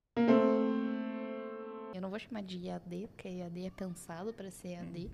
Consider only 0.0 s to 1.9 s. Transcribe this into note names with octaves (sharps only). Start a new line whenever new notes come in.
A#3
A3 C4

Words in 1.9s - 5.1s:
Eu não vou chamar de EAD, porque EAD é pensado para ser EAD.